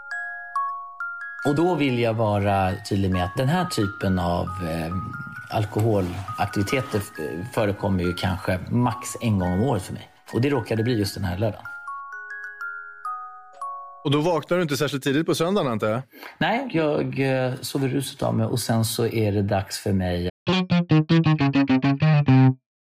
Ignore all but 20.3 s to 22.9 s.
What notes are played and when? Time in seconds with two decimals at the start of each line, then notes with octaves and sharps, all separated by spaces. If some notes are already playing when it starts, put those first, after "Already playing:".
20.48 F3
20.52 F#3
20.71 F3
20.91 D#3
21.11 E3
21.26 D#3
21.40 C#3
21.55 C#3
21.69 C3
21.84 C#3
22.02 D#3
22.13 D3
22.28 C3